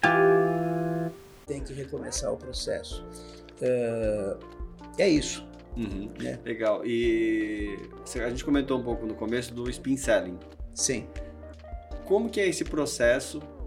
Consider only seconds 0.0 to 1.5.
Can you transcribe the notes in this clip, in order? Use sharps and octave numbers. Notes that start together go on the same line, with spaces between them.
E3 F4 G4 G#5